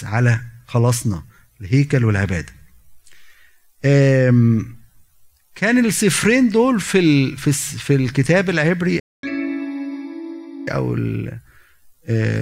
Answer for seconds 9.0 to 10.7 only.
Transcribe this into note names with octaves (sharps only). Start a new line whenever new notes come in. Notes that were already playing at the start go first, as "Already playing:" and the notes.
C#4 D4 E4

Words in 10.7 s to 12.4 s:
أو آه،